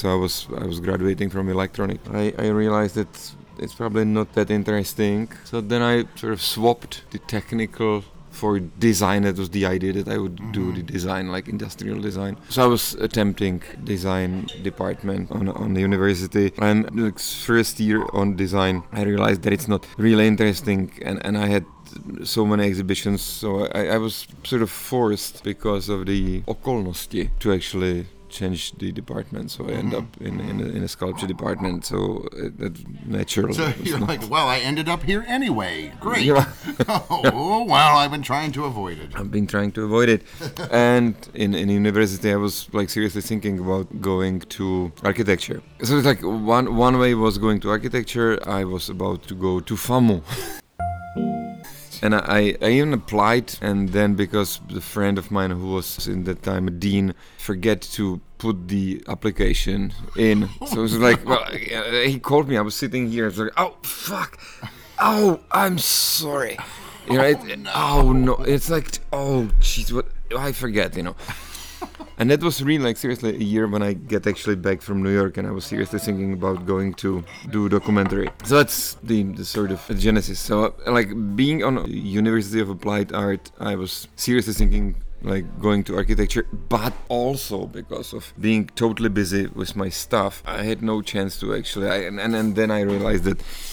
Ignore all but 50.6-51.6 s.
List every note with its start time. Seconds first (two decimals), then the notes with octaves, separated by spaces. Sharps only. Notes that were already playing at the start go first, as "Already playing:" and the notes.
50.79 F2 F5
51.16 E3 G3 A#3